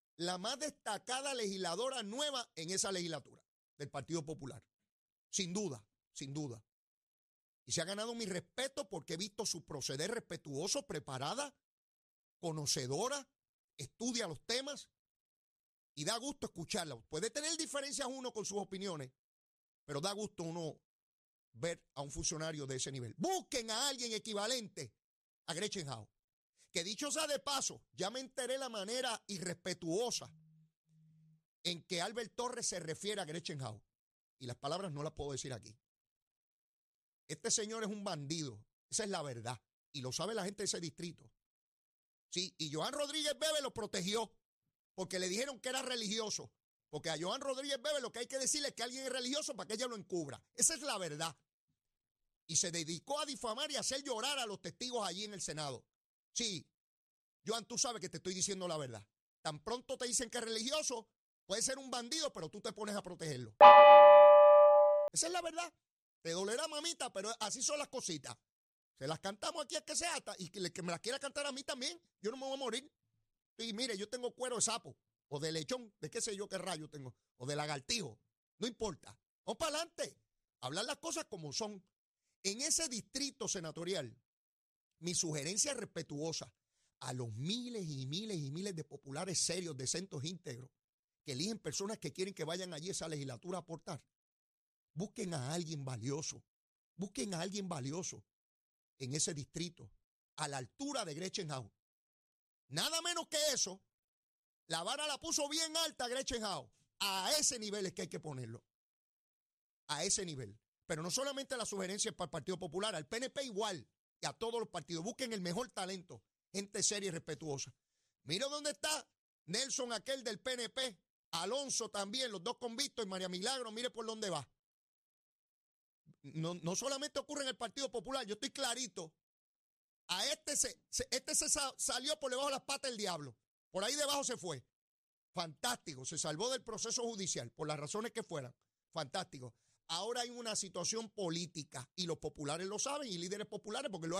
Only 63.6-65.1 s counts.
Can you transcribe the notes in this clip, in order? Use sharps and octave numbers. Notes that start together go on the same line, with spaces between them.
D5 G#5 B5 D6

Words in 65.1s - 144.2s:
Esa es la verdad. Te dolerá, mamita, pero así son las cositas. Se las cantamos aquí a que sea y que, me las quiera cantar a mí también. Yo no me voy a morir. Y mire, yo tengo cuero de sapo, o de lechón, de qué sé yo qué rayo tengo, o de lagartijo. No importa. Vamos para adelante. Hablar las cosas como son. En ese distrito senatorial, mi sugerencia respetuosa a los miles y miles y miles de populares serios, decentes, íntegros, que eligen personas que quieren que vayan allí a esa legislatura a aportar. Busquen a alguien valioso. Busquen a alguien valioso en ese distrito, a la altura de Gretchen Howe. Nada menos que eso, la vara la puso bien alta Gretchen Howe. A ese nivel es que hay que ponerlo. A ese nivel. Pero no solamente la sugerencia es para el Partido Popular, al PNP igual y a todos los partidos. Busquen el mejor talento, gente seria y respetuosa. Mira dónde está Nelson, aquel del PNP, Alonso también, los dos convictos y María Milagro, mire por dónde va. No, no solamente ocurre en el Partido Popular, yo estoy clarito. A este se, este se sa- salió por debajo de las patas del diablo. Por ahí debajo se fue. Fantástico. Se salvó del proceso judicial, por las razones que fueran. Fantástico. Ahora hay una situación política y los populares lo saben y líderes populares porque lo